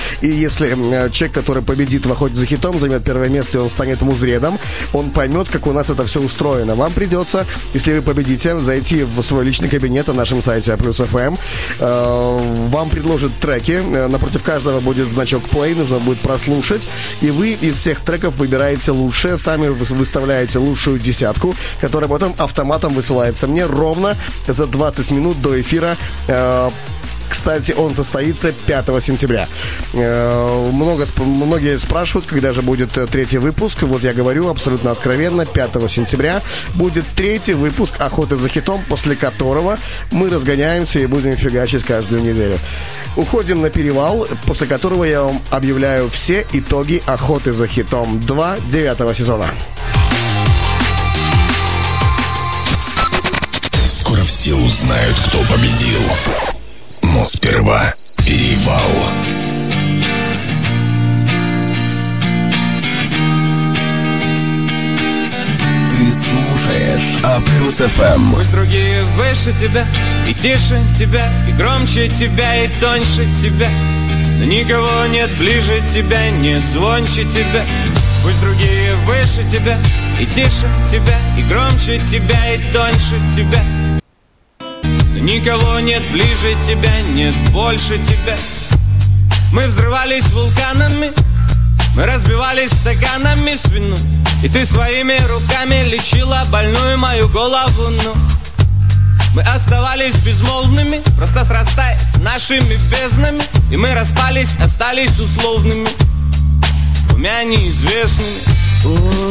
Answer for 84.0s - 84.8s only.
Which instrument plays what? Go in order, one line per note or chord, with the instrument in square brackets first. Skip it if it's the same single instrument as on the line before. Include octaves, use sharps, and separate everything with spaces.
[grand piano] C4 [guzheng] E4